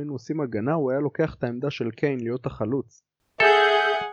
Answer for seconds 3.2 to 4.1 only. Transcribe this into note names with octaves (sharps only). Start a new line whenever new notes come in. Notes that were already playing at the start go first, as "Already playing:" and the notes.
G#4 A4 E5 F#5 G#5 G6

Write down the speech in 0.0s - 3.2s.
היינו עושים הגנה הוא היה לוקח את העמדה של קיין להיות החלוץ